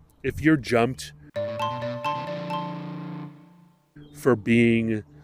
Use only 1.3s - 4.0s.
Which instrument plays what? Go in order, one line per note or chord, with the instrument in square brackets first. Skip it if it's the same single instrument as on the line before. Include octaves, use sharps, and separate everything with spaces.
[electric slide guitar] G#2 [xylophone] D5
[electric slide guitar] A2
[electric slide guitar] A2 [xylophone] A5 C6
[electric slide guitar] B2
[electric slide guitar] B2 [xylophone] D5
[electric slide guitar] D3 [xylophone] A5 C6
[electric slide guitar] C3 E3
[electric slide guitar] D3 F3 [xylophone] D5
[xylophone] A5 C6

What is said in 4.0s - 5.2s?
for being